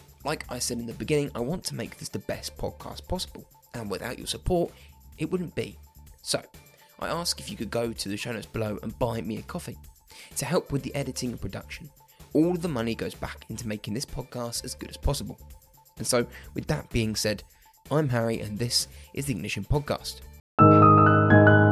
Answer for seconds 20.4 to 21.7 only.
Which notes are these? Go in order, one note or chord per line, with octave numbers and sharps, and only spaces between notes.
G#2 D#3 G#3 E6
D#6
E6
F#6
G#2 D#3 G#3 G#6
F#6